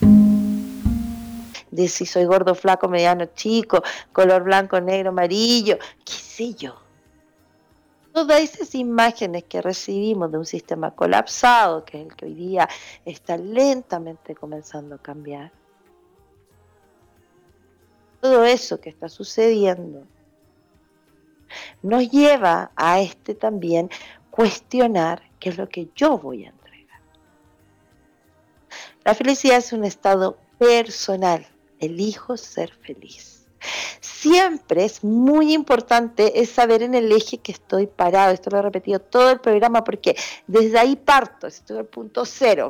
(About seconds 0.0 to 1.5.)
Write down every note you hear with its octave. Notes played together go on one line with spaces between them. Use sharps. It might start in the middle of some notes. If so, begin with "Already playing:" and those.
G#3 C4
A#3